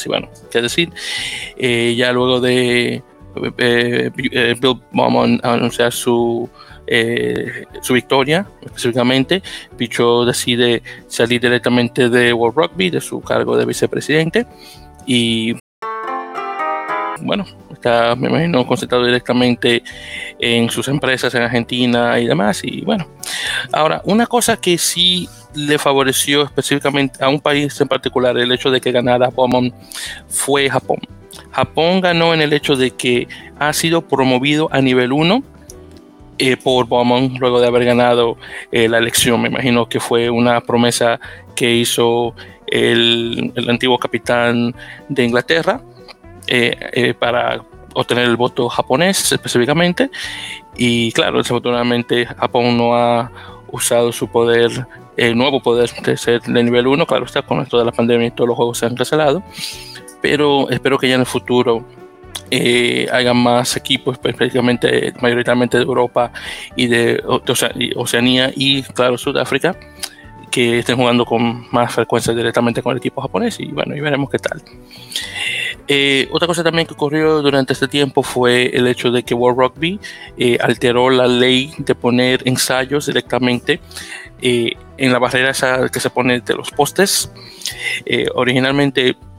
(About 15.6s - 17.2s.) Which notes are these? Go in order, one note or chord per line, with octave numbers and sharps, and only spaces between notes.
A3
C4 F4
G4 E5 F5
D#4
G#3 E4 F5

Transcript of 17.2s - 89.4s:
bueno, está, me imagino, concentrado directamente en sus empresas en Argentina y demás. Y bueno, ahora, una cosa que sí le favoreció específicamente a un país en particular el hecho de que ganara Bowman fue Japón. Japón ganó en el hecho de que ha sido promovido a nivel 1 eh, por Bowman luego de haber ganado eh, la elección. Me imagino que fue una promesa que hizo el, el antiguo capitán de Inglaterra eh, para obtener el voto japonés específicamente. Y claro, desafortunadamente Japón no ha usado su poder el nuevo poder de ser de nivel 1, claro está, con esto de la pandemia y todos los juegos se han cancelado, pero espero que ya en el futuro eh, hagan más equipos, pues, prácticamente mayoritariamente de Europa y de, Oceanía y, claro, Sudáfrica, que estén jugando con más frecuencia directamente con el equipo japonés y bueno, y veremos qué tal. Eh, otra cosa también que ocurrió durante este tiempo fue el hecho de que World Rugby eh, alteró la ley de poner ensayos directamente eh, en la barrera que se pone de los postes. Eh, originalmente